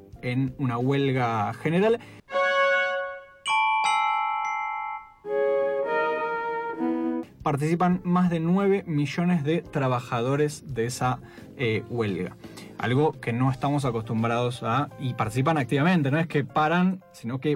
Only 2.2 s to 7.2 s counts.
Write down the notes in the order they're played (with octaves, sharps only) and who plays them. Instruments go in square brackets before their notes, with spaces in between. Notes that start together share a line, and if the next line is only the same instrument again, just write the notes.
[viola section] C#5 F#5
[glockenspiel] A5 B5 C#6 D7 F#7
G#5 A5 E6 C7 F#7
C7
[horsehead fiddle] G#4 C#5
A#4 D#5
A#4
B3 E4